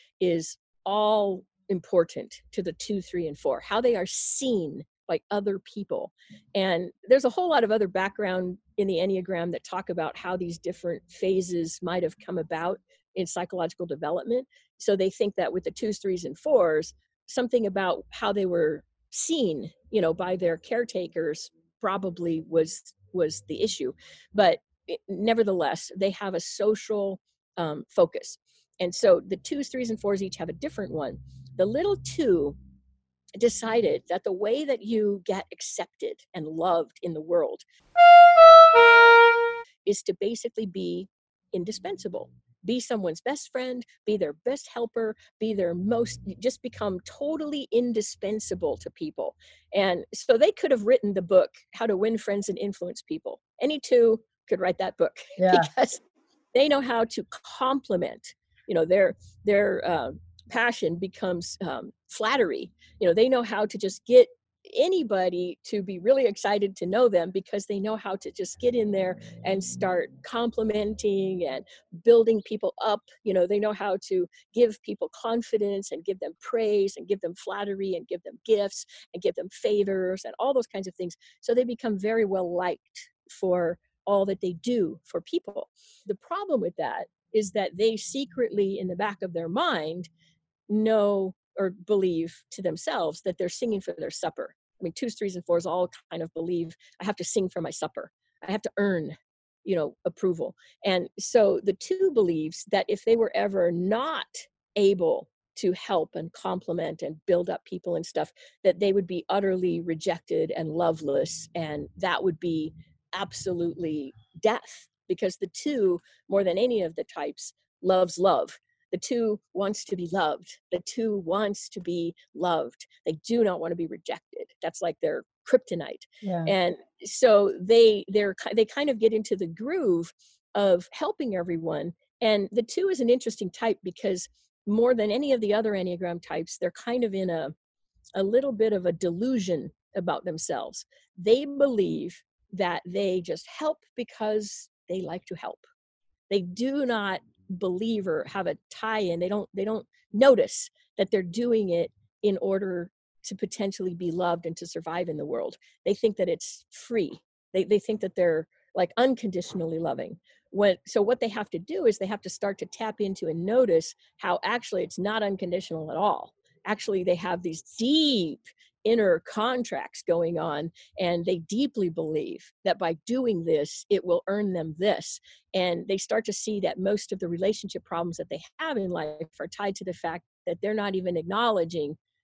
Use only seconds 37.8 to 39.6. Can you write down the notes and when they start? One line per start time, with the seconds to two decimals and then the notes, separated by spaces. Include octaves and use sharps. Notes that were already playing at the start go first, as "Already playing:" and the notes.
37.98 F5
38.37 E5
38.75 A#4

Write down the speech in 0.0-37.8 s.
is all important to the two, three, and four. How they are seen by other people. And there's a whole lot of other background in the Enneagram that talk about how these different phases might have come about in psychological development. So they think that with the twos, threes, and fours, something about how they were seen, you know, by their caretakers probably was was the issue. But it, nevertheless, they have a social um, focus. And so the twos, threes, and fours each have a different one. The little two decided that the way that you get accepted and loved in the world